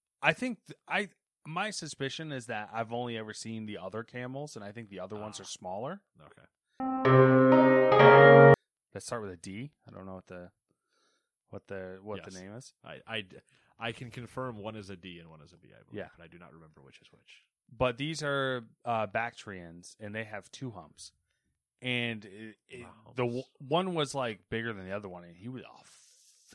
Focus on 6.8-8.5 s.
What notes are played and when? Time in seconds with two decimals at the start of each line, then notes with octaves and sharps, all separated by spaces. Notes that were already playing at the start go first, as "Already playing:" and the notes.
Already playing: C4
7.05 C3
7.52 D#4
7.92 G#4
7.99 C#3 A#3 A#4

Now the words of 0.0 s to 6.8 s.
I think th- I my suspicion is that I've only ever seen the other camels, and I think the other ones Ah. are smaller. Okay.